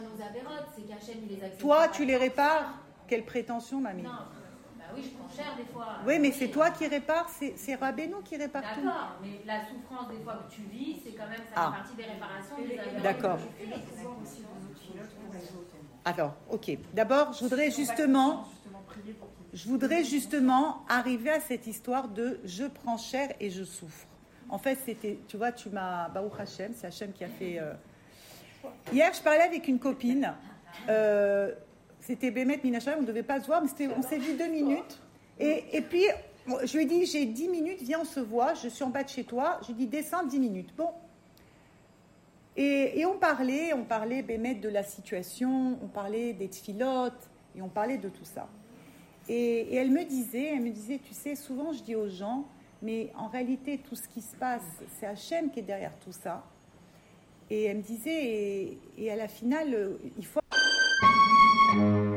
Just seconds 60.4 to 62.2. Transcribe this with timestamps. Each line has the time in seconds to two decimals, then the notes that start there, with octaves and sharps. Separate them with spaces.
60.52 G6
61.03 C#6
61.75 G#2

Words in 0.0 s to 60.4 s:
nos avérotes, c'est qu'Hachem il les accepte. Toi, tu les répares? Quelle prétention, mamie Non, bah oui, je prends cher des fois. Oui, mais c'est toi qui répares, c'est c'est Rabbeinu qui répare tout. D'accord, mais la souffrance des fois que tu vis, c'est quand même ça Ah. fait partie des réparations. D'accord. Alors, ok. D'abord, je voudrais justement, je voudrais justement arriver à cette histoire de je prends cher et je souffre. En fait, c'était, tu vois, tu m'as, Baruch Hashem, c'est Hashem qui a fait. euh, Hier, je parlais avec une copine. euh, c'était Bémet Minachem, on ne devait pas se voir, mais on s'est vu deux minutes. Et, puis, je lui ai dit, j'ai dix minutes, viens, on se voit, je suis en bas de chez toi. Je lui ai dit, descends dix minutes. Bon. Et, on parlait, on parlait, Bémet, de la situation, on parlait des tfilotes, et on parlait de tout ça. Et, et elle me disait, elle me disait, tu sais, souvent je dis aux gens, mais en réalité, tout ce qui se passe, c'est Hachem qui est derrière tout ça. Et elle me disait, et, à la finale, euh, il faut